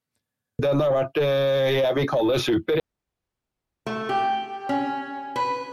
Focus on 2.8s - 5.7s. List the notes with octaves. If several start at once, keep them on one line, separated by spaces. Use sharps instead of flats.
A3
G4
C#4
B4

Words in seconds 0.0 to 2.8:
Den har vært eh, jeg vil kalle super.